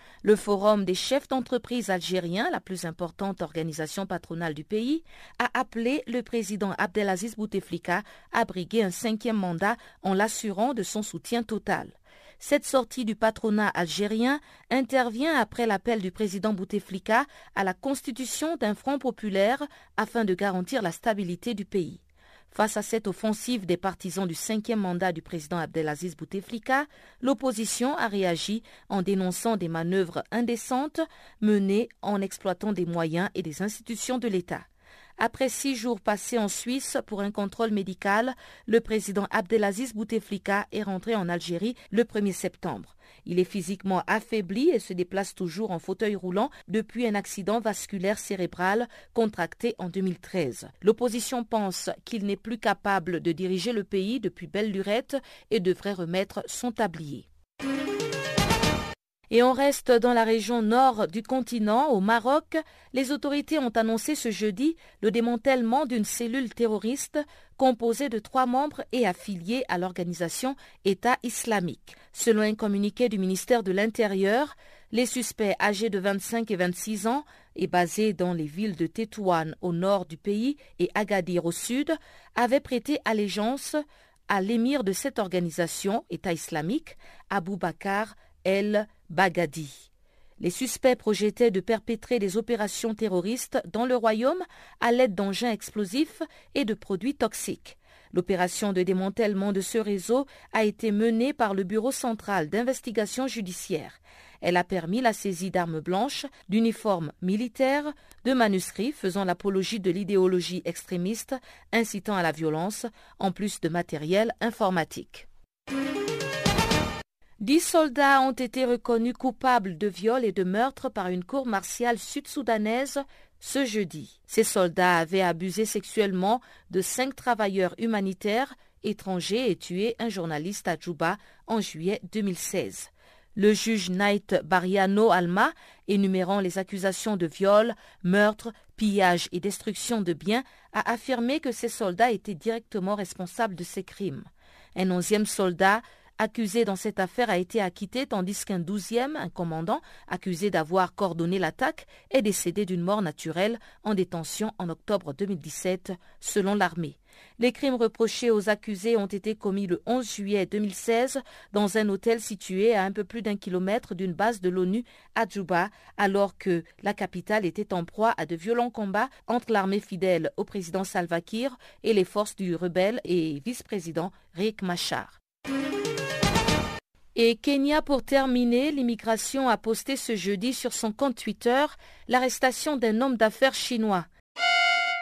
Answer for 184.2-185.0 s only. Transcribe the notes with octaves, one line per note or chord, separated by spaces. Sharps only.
F5 F#5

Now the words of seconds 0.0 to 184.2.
Le Forum des chefs d'entreprise algériens, la plus importante organisation patronale du pays, a appelé le président Abdelaziz Bouteflika à briguer un cinquième mandat en l'assurant de son soutien total. Cette sortie du patronat algérien intervient après l'appel du président Bouteflika à la constitution d'un front populaire afin de garantir la stabilité du pays. Face à cette offensive des partisans du cinquième mandat du président Abdelaziz Bouteflika, l'opposition a réagi en dénonçant des manœuvres indécentes menées en exploitant des moyens et des institutions de l'État. Après six jours passés en Suisse pour un contrôle médical, le président Abdelaziz Bouteflika est rentré en Algérie le 1er septembre. Il est physiquement affaibli et se déplace toujours en fauteuil roulant depuis un accident vasculaire cérébral contracté en 2013. L'opposition pense qu'il n'est plus capable de diriger le pays depuis belle lurette et devrait remettre son tablier. Et on reste dans la région nord du continent, au Maroc. Les autorités ont annoncé ce jeudi le démantèlement d'une cellule terroriste composée de trois membres et affiliés à l'organisation État islamique. Selon un communiqué du ministère de l'Intérieur, les suspects âgés de 25 et 26 ans et basés dans les villes de Tétouan au nord du pays et Agadir au sud avaient prêté allégeance à l'émir de cette organisation, État islamique, Abu Bakr el Bagadi. Les suspects projetaient de perpétrer des opérations terroristes dans le royaume à l'aide d'engins explosifs et de produits toxiques. L'opération de démantèlement de ce réseau a été menée par le Bureau central d'investigation judiciaire. Elle a permis la saisie d'armes blanches, d'uniformes militaires, de manuscrits faisant l'apologie de l'idéologie extrémiste incitant à la violence, en plus de matériel informatique. Dix soldats ont été reconnus coupables de viol et de meurtre par une cour martiale sud-soudanaise ce jeudi. Ces soldats avaient abusé sexuellement de cinq travailleurs humanitaires étrangers et tué un journaliste à Djouba en juillet 2016. Le juge Knight Bariano Alma, énumérant les accusations de viol, meurtre, pillage et destruction de biens, a affirmé que ces soldats étaient directement responsables de ces crimes. Un onzième soldat accusé dans cette affaire a été acquitté tandis qu'un douzième, un commandant, accusé d'avoir coordonné l'attaque, est décédé d'une mort naturelle en détention en octobre 2017, selon l'armée. Les crimes reprochés aux accusés ont été commis le 11 juillet 2016 dans un hôtel situé à un peu plus d'un kilomètre d'une base de l'ONU à Djouba, alors que la capitale était en proie à de violents combats entre l'armée fidèle au président Salva Kiir et les forces du rebelle et vice-président Riek Machar. Et Kenya, pour terminer, l'immigration a posté ce jeudi sur son compte Twitter l'arrestation d'un homme d'affaires chinois.